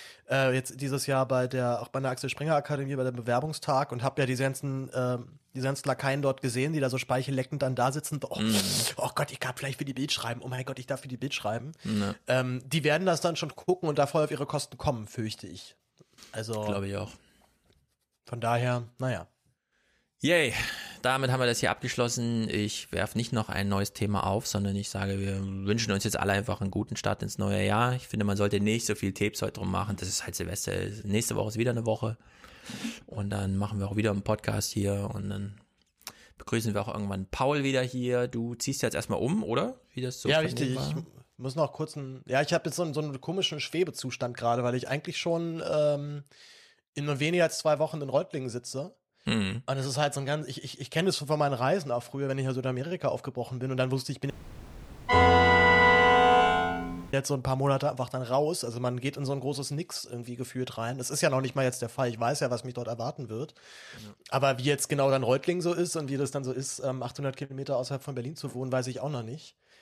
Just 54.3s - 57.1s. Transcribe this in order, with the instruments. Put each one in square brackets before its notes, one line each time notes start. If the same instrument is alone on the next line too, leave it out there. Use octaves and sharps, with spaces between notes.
[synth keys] F2 C6 [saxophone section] G#3 A3 F#5 [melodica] B3 [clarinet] B5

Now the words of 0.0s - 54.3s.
äh, jetzt dieses Jahr bei der, auch bei der Axel Springer Akademie bei dem Bewerbungstag und habe ja die ganzen, ähm, die ganzen Lakaien dort gesehen, die da so speichelleckend dann da sitzen. Oh, Mhm. oh Gott, ich darf vielleicht für die Bild schreiben. Oh mein Gott, ich darf für die Bild schreiben. Ja. Ähm, die werden das dann schon gucken und da voll auf ihre Kosten kommen, fürchte ich. Also. Glaube ich auch. Von daher, naja. Yay, damit haben wir das hier abgeschlossen. Ich werfe nicht noch ein neues Thema auf, sondern ich sage, wir wünschen uns jetzt alle einfach einen guten Start ins neue Jahr. Ich finde, man sollte nicht so viel Tapes heute drum machen. Das ist halt Silvester. Nächste Woche ist wieder eine Woche. Und dann machen wir auch wieder einen Podcast hier und dann begrüßen wir auch irgendwann Paul wieder hier. Du ziehst jetzt erstmal um, oder? Wie das so ja, richtig. war? Ich muss noch kurz ein, ja, ich habe jetzt so einen, so einen komischen Schwebezustand gerade, weil ich eigentlich schon ähm, in nur weniger als zwei Wochen in Reutlingen sitze. Mhm. Und es ist halt so ein ganz, ich, ich, ich kenne das von meinen Reisen auch früher, wenn ich halt so in Amerika aufgebrochen bin und dann wusste ich, bin